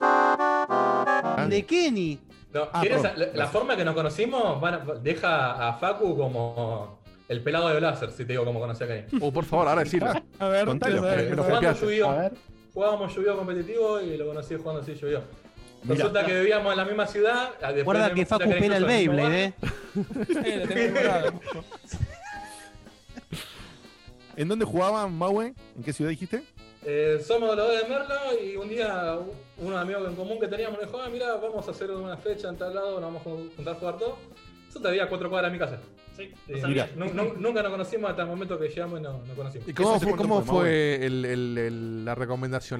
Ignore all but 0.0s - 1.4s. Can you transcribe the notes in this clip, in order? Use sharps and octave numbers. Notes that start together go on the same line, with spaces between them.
C4 D4 F#4 G#4 C5
D4 F#4 D5
C3 G#3 B3 F4 G4
C4 G4 C#5 D5 G#5
D#3 F#3 A#3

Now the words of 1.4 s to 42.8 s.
Grande Kenny. No, Ah, ¿quieres perdón. la, la forma que nos conocimos van deja a Facu como el pelado de Blazer, si te digo cómo conocí a Kenny. Oh, por favor, ahora decirlo. A ver, Contalo. Eh. Jugábamos Yu-Gi-Oh! competitivo y lo conocí jugando así! Mirá. Resulta que vivíamos en la misma ciudad. después Guarda de- que Facu pela el Beyblade, eh. ¿En dónde jugaban Maue? ¿En qué ciudad dijiste? Eh, somos los dos de Merlo y un día un- unos amigos en común que teníamos me dijo, ah, mira, vamos a hacer una fecha en tal lado, nos vamos a juntar a jugar todo. Eso te había a cuatro cuadras de mi casa. Sí, Eh, no nunca nos conocimos hasta el momento que llegamos y no, no conocimos. ¿Y cómo, ¿Eso hace fue, cómo fue, el- el- el- la recomendación?